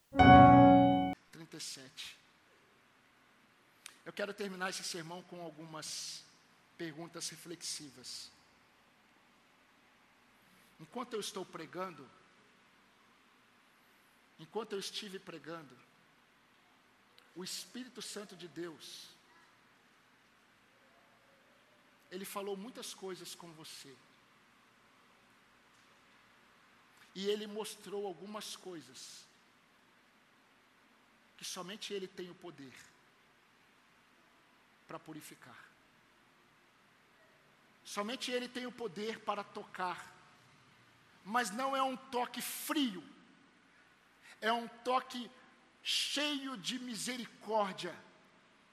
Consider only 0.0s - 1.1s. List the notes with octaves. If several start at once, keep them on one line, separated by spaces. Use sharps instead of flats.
E2 B2 F#3 C#4 F#5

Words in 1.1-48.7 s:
37. Eu quero terminar esse sermão com algumas perguntas reflexivas. Enquanto eu estou pregando, enquanto eu estive pregando, o Espírito Santo de Deus, ele falou muitas coisas com você. E ele mostrou algumas coisas que somente ele tem o poder para purificar. Somente ele tem o poder para tocar. Mas não é um toque frio. É um toque cheio de misericórdia